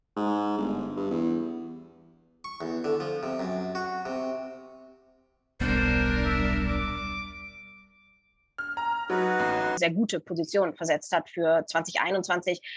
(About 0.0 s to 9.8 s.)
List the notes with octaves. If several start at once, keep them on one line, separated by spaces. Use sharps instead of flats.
G#2
G1
G2
E2
C#6
E2
D3
F3
C3
F#2
F#4
C3
D#1 B1 G3 B3 D4 A#4 C5
E5
D6
F6
A#5
F#3 D#4 F#4 B4
A1